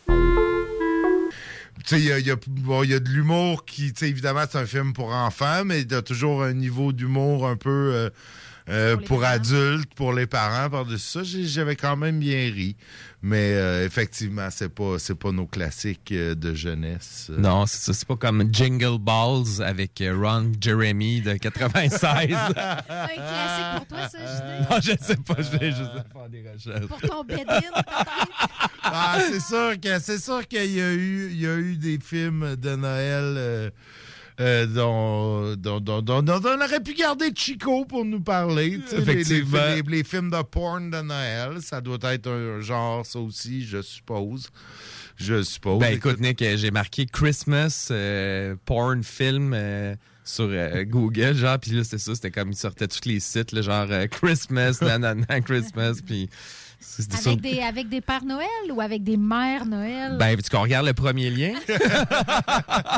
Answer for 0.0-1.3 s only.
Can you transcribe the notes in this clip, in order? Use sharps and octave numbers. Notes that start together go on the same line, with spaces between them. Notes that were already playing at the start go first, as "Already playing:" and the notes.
E1 F4
A4
E4
F#4